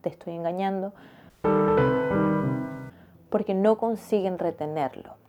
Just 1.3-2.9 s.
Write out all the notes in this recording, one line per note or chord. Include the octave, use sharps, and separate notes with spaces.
D#3 G3 A4
A4
C3 B4
D#3 G3
C3